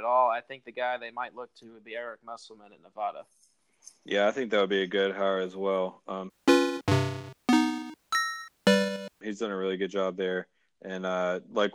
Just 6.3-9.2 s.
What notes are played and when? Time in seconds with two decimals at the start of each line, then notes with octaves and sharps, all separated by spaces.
6.48 C#4 F4 B4
6.88 G2 C3
7.49 B3 D#4
8.12 E6 A#6
8.67 G3 B4 D5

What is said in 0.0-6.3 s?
at all, I think the guy they might look to would be Eric Musselman in Nevada. Yeah, I think that would be a good hire as well. Um,